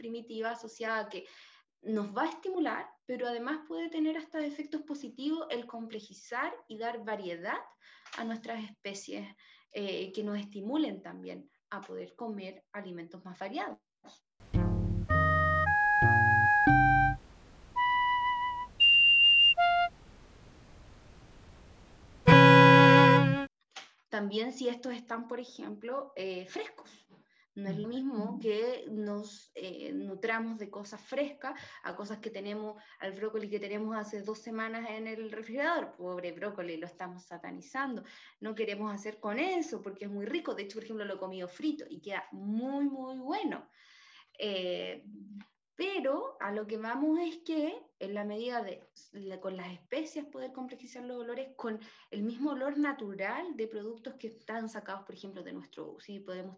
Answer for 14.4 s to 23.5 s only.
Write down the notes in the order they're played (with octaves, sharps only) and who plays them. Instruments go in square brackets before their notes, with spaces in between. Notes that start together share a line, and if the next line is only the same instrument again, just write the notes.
[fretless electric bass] F1 G#2 F3
[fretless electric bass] F2 D#3 [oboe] D#5
[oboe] G#5
[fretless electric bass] G2 A#2
[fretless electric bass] G1 C3 D4 [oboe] G5
[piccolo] B5
F7
F5
[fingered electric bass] C3 E3 [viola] C#4 [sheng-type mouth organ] B4